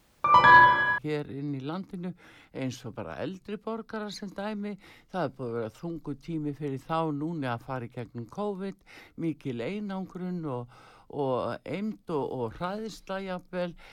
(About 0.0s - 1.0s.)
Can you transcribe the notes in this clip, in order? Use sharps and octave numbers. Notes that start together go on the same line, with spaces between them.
D6
B5
G#6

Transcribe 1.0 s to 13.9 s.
hér inn í landinu eins og bara eldri borgara sem dæmi, það er búið að vera þungu tími fyrir þá núni að fara í gegnum COVID, mikil einangrun og og eind og, og hræðisla jafnvel,